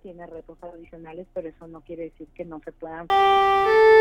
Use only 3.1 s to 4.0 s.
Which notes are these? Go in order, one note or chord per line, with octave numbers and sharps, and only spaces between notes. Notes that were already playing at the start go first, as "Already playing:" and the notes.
Already playing: G4
A4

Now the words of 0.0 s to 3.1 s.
tiene retos adicionales, pero eso no quiere decir que no se puedan